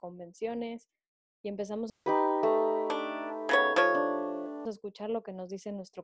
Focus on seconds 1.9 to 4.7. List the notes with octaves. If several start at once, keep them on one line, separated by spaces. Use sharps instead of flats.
D#4 G4 B4
A3
D4
C#3 B3 C#5
F3 C#5
D4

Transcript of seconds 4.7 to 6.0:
a escuchar lo que nos dice nuestro